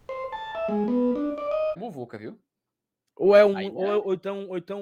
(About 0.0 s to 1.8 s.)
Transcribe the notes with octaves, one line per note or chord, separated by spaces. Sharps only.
C5
A5
E5
G#3
B3
D4
D5
D#5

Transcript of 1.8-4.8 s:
muvuca, viu? Ou é um. Ou, é... ou, então, ou então